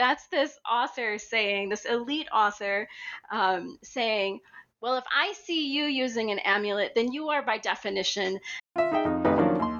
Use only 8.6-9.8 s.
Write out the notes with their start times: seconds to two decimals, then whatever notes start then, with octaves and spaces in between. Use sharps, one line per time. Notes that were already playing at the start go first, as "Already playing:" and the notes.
8.76 F4 E5
8.92 D#4 G#4 E5 G5
9.05 F2 D#4
9.25 A1 F2 D#4 G4 B4
9.38 D#3 F3 F#3 A#3 C#4 D4
9.59 D#2 C6